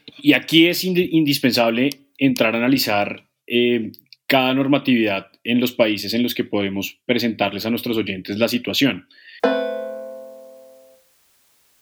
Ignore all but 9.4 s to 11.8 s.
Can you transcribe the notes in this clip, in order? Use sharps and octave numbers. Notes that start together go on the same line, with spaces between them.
A3 C4 B4